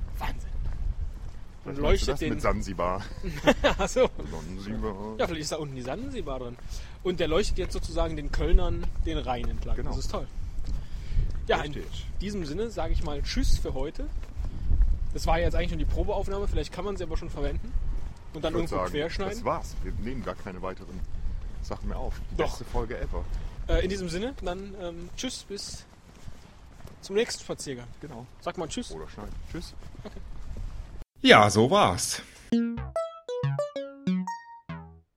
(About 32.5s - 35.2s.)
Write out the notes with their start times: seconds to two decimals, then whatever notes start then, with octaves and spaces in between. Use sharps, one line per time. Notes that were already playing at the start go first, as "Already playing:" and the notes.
32.52 A#3
32.77 C2
32.96 E5
33.29 B4
33.43 C#3
33.59 D5
33.76 C#4
34.07 F#3
34.27 A#5
34.69 E2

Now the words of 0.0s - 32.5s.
Wahnsinn. Und Was leuchtet das den. mit Sansibar? Achso. Sansibar. Ja, vielleicht ist da unten die Sansibar drin. Und der leuchtet jetzt sozusagen den Kölnern den Rhein entlang. Genau. Das ist toll. Ja, in Richtig. diesem Sinne sage ich mal Tschüss für heute. Das war jetzt eigentlich nur die Probeaufnahme. Vielleicht kann man sie aber schon verwenden. Und dann irgendwo sagen, querschneiden. Das war's. Wir nehmen gar keine weiteren Sag mir auf. Die Doch. beste Folge ever. Äh, in diesem Sinne, dann ähm, tschüss, bis zum nächsten Spaziergang. Genau. Sag mal tschüss. Oder schneiden. Tschüss. Ja, so war's.